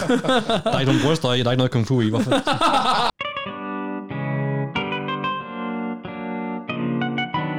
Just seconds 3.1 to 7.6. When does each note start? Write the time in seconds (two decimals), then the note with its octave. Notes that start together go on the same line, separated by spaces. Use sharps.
3.21 C#5
3.25 D5
3.37 C#5
3.46 G3 B3 D4 D5
4.11 C#3 E3 G#3 C#4
4.75 D3 G3 B3 A#4
4.92 B4
5.08 C5
5.24 C5
5.40 F#3 A#3 D4
6.05 F#3 A#3 D4
6.69 C#3 F3 A#3 D4 D#5
7.01 F#5
7.18 F#5
7.34 D#3 F#3 B3 D4 B5